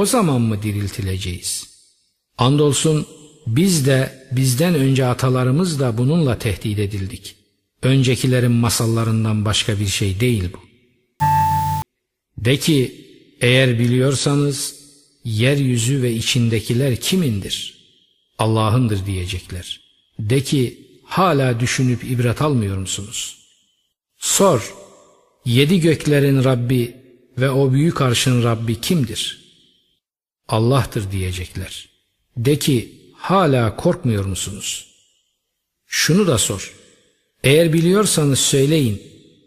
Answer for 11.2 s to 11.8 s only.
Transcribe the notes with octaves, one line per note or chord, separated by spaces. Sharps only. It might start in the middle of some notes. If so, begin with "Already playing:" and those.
Already playing: F#2 D3 A5